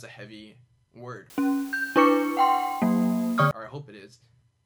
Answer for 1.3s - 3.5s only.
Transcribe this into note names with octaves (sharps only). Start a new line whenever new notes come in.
C#4
G6
D4 E4 B4 C#6 D6 C#7
F#5 G5 C6
F#3 A#3
D3 D5 C#6 D#6 F6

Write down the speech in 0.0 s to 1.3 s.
a heavy word,